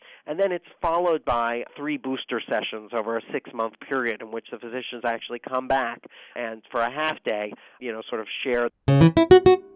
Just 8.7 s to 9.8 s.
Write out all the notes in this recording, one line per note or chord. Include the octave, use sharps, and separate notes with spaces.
C#3
E3
E4
F#4
F#4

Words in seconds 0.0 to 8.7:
and then it's followed by three booster sessions over a six month period in which the physicians actually come back and for a half day, you know, sort of share